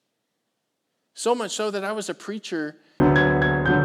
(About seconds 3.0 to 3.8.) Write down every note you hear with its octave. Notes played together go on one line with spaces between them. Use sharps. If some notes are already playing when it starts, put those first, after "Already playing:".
Already playing: D2 D3 F#3 B3 G6
G#6
G#6
D3 F#3 G6